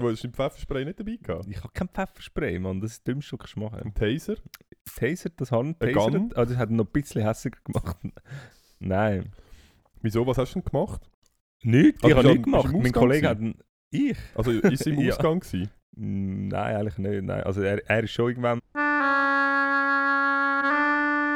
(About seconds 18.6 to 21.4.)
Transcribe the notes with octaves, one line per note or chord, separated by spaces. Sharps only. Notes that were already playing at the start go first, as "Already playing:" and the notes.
D4
C#4
C#4
D4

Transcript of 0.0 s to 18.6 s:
Du hast im Pfefferspray nicht dabei gehabt? Ich habe kein Pfefferspray, Mann. Das ist das Dümmste, was ich machen Ein Taser? Taser, das haben Taser. Gun? Also das hat ihn noch ein bisschen hässiger gemacht. Nein. Wieso, was hast du denn gemacht? Nichts, Ah, ich habe nichts gemacht. Mein Kollege hat einen... Ich? Also ist sie im Ja. Ausgang? Mm, Nein, eigentlich nicht. Nein. Also er, er ist schon irgendwann